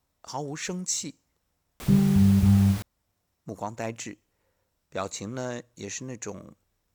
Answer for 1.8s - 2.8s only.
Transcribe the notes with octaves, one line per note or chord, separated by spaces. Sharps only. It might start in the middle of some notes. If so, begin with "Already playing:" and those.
D3 G3
G2
G2